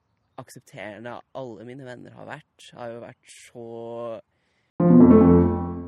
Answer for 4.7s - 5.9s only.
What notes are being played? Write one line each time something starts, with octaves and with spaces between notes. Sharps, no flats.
F3
B2
F2
A3
F2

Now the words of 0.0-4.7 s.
aksepterende alle mine venner har vært, har jo vært så